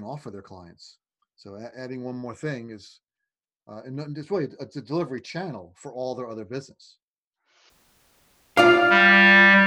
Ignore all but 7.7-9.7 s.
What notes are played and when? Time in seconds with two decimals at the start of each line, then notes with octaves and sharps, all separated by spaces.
8.57 F4 D5 F5
8.90 G3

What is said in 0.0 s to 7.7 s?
offer their clients. So a- adding one more thing is, uh, and it's really it's a delivery channel for all their other business.